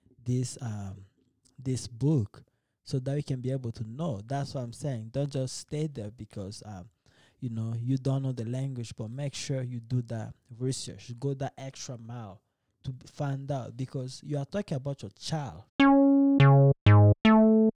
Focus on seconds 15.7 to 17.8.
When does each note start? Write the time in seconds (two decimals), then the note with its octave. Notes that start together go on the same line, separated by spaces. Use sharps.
15.80 C#4
16.40 C#3
16.86 G#2
17.25 A3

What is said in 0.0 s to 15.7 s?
this um this book so that we can be able to know. That's what i'm saying. Don't just stay there because um you know you don't know the language but make sure you do that research. Go that extra mile to find out because you are talking about your child.